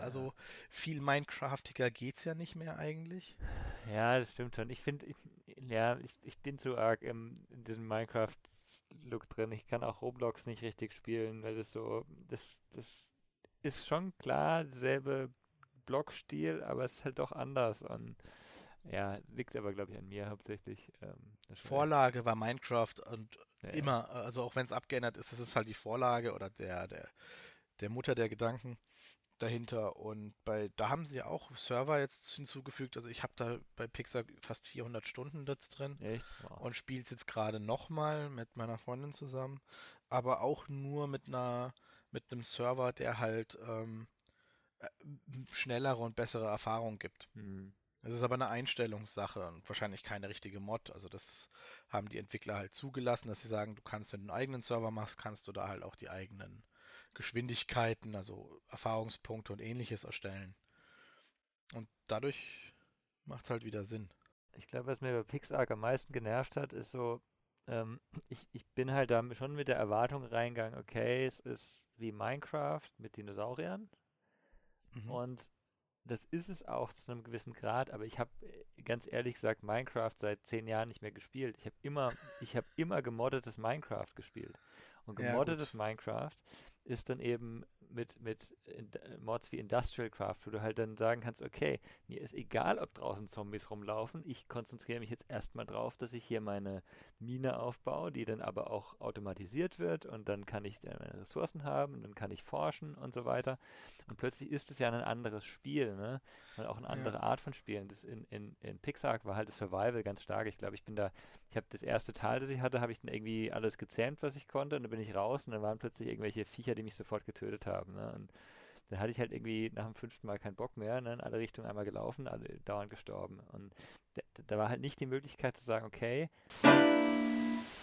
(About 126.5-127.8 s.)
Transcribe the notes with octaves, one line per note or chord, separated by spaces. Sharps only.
A#3 D4 E4 G4 B4 D5